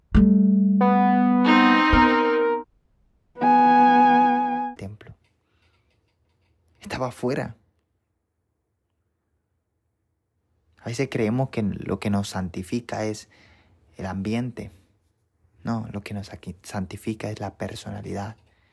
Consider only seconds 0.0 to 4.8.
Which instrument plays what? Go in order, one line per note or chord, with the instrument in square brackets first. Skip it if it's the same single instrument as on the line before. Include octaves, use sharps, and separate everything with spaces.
[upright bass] G3 A3
[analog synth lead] B3
[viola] C4 D#4
[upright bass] B3 [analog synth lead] A#4
[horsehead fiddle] B3 G#5